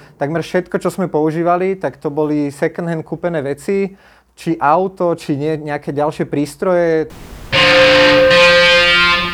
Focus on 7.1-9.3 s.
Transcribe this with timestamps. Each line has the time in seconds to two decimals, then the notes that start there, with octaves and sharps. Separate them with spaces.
7.54 D3 F3 C5
8.31 F3